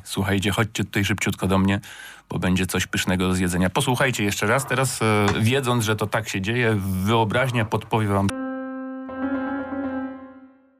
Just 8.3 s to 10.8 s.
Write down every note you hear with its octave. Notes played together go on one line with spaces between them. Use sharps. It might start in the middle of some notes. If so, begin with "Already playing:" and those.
Already playing: C4
C4
C#4
C4
C#4
C4
C#4
C4